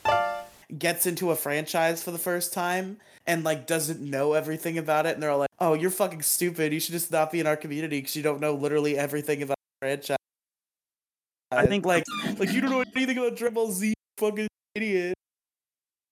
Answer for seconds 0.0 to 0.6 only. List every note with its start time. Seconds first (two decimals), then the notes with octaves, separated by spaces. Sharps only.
0.05 A5
0.08 D5
0.12 F5